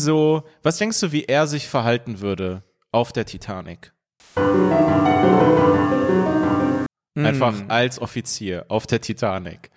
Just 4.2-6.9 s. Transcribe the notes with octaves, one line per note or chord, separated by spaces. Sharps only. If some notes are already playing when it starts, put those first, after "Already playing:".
G2 B4
F#3
D#3 E5
G2
G2 F#5
F#3 C5
A4
D#3 B4
G2 B4
G2
C4
F#3
D#4
G2
C4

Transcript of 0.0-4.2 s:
so. Was denkst du, wie er sich verhalten würde auf der Titanic?